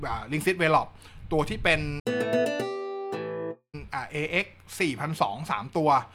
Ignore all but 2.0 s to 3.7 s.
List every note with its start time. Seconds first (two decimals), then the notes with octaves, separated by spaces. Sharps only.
2.07 A2 E3 B3
2.20 A3
2.33 B3
2.46 D4
2.60 G4
3.12 A2 E3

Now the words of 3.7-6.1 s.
อ่า AX 4,200 3ตัว